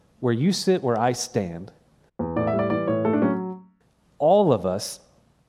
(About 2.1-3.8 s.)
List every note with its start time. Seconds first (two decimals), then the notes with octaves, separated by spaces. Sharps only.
2.19 E2
2.36 A2 D5
2.47 E5
2.53 G3
2.59 D5
2.70 E3 D5
2.88 A2 C#5
3.05 A3 A4
3.13 D4
3.22 F#3 C#4